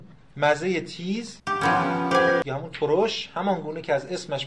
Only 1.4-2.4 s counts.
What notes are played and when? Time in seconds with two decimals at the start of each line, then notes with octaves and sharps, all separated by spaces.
1.47 G4
1.61 F3 B3 C#4
2.11 G4 B4 C5 F#5 G#5
2.28 F4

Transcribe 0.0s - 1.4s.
مزه تیز